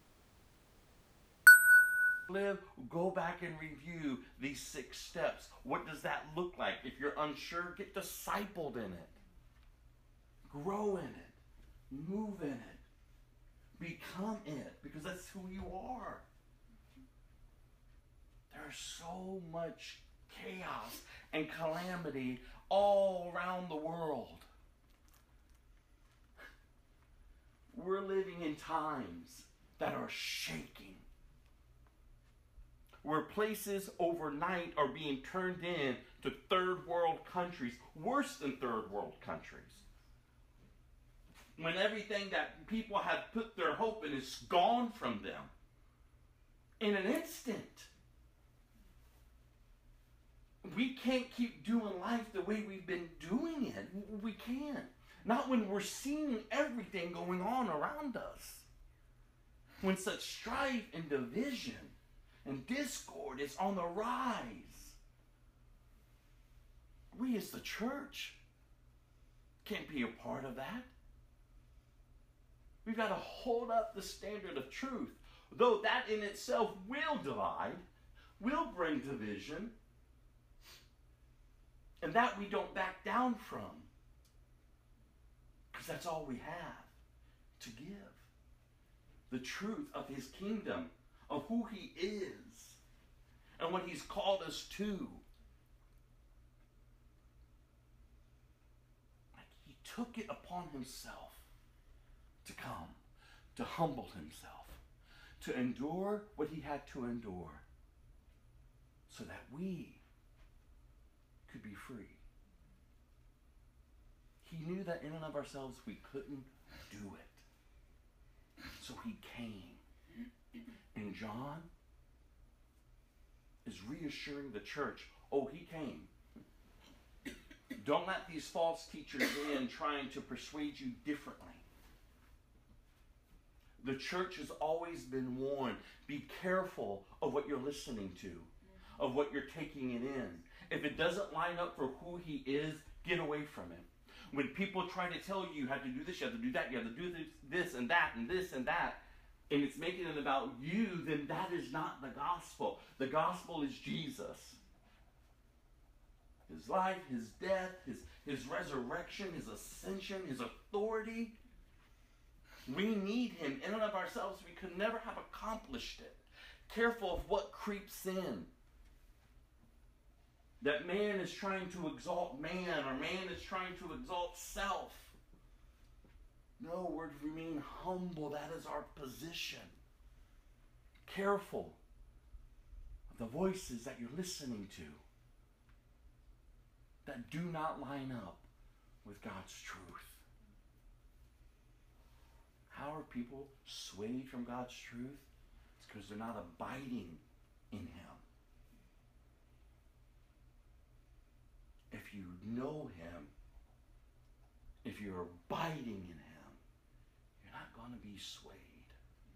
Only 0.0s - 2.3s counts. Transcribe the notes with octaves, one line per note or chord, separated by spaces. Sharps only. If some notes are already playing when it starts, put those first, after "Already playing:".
F#6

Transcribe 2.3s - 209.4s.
live? Go back and review these six steps. What does that look like? If you're unsure, get discipled in it. Grow in it. Move in it. Become it because that's who you are. There's so much chaos and calamity all around the world. We're living in times that are shaking. Where places overnight are being turned in to third world countries, worse than third world countries. When everything that people have put their hope in is gone from them in an instant. We can't keep doing life the way we've been doing it. We can't. Not when we're seeing everything going on around us when such strife and division and discord is on the rise. We as the church can't be a part of that. We've got to hold up the standard of truth, though that in itself will divide, will bring division, and that we don't back down from, because that's all we have to give the truth of his kingdom, of who he is, and what he's called us to. Like he took it upon himself to come, to humble himself, to endure what he had to endure, so that we could be free. He knew that in and of ourselves we couldn't do it. So he came. And John is reassuring the church oh, he came. Don't let these false teachers in trying to persuade you differently. The church has always been warned be careful of what you're listening to, of what you're taking it in. If it doesn't line up for who he is, get away from him. When people try to tell you you have to do this, you have to do that, you have to do this, and that, and this and that, and it's making it about you, then that is not the gospel. The gospel is Jesus. His life, his death, his, his resurrection, his ascension, his authority. We need him. In and of ourselves, we could never have accomplished it. Careful of what creeps in that man is trying to exalt man or man is trying to exalt self. No, we're to remain humble. That is our position. Careful of the voices that you're listening to that do not line up with God's truth. How are people swayed from God's truth? It's because they're not abiding in Him. if you know Him, if you're abiding in Him, you're not going to be swayed.